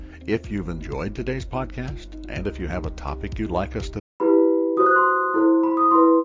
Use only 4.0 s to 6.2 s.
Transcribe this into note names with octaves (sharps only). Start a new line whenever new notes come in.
E4 G4 B4 B5
F#4 C5 D#6
F#6
C6
E4 A4 C5
B5
D#6
E4 B4 C6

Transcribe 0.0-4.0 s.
If you've enjoyed today's podcast, and if you have a topic you'd like us to